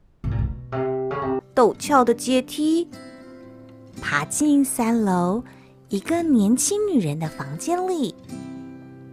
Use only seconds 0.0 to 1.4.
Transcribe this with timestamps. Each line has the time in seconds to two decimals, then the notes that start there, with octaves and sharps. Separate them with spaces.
0.24 B2
0.31 A#2
0.39 B2
0.72 C3
1.11 C#3
1.22 C3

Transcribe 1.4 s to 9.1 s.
陡峭的阶梯，爬进三楼一个年轻女人的房间里。